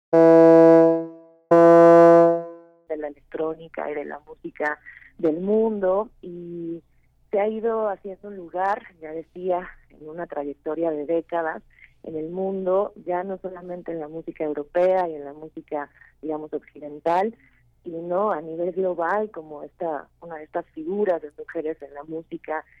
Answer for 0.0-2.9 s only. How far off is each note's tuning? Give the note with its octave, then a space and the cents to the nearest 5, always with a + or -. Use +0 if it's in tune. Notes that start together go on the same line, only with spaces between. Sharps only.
E3 -5
E3 +40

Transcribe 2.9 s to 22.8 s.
de la electrónica y de la música del mundo. Y se ha ido haciendo un lugar, ya decía, en una trayectoria de décadas en el mundo, ya no solamente en la música europea y en la música, digamos, occidental, sino a nivel global como esta una de estas figuras de mujeres en la música